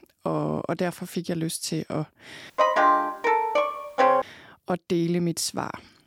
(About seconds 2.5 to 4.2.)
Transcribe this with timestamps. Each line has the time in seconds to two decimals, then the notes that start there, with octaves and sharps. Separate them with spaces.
2.58 C5 D#5 B5
2.76 D3 G#3 F4 G4
3.24 A4 A#4
3.55 D5 C#6
3.98 C#3 C4 C#4